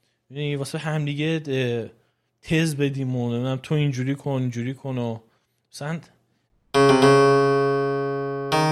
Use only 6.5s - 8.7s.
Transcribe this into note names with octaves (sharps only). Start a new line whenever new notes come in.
C#3
C3
C#3
D#3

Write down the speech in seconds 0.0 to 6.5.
یعنی واسه همدیگه تز بدیم و نمی‌دونم تو اینجوری کن اینجوری کن و مثلا